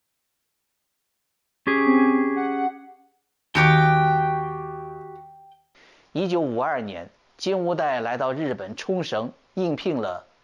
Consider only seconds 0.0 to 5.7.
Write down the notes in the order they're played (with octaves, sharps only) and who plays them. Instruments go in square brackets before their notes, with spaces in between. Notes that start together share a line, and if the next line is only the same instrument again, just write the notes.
[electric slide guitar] C#4 G4 G#4
[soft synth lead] C4
F#5
[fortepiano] D#2 [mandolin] F#4 G4 D6 [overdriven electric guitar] G5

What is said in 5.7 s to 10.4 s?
一九五二年，金无代来到日本冲绳，应聘了